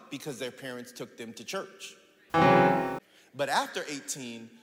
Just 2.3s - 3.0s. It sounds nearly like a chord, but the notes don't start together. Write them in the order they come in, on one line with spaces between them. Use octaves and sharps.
E3 C4 F#3 C#3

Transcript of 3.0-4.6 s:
But after 18,